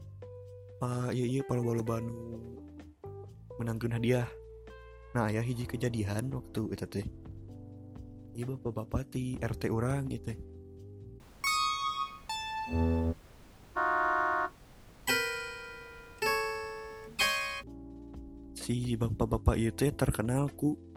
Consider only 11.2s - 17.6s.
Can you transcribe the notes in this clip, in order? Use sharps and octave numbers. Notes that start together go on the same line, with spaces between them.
C#6 D#6
A5
E2
D#4 F4 F#4
A#4 B4 G5 B5
A4 C#5
C#5 D#5 G5 C6 C#6 D#6